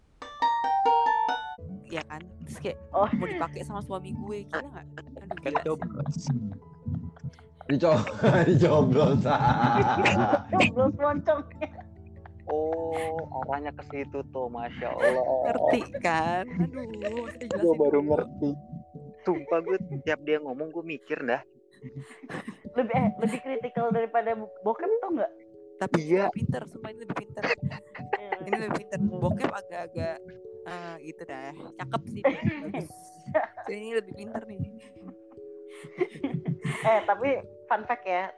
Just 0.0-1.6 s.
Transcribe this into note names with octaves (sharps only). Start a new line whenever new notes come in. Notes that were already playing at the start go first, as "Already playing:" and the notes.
D5
A#5
G5
A#4
A5
F#5